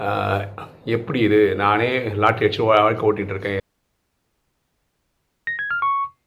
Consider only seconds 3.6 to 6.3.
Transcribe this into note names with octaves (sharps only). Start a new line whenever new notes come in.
A#6
G#6
F6
C#6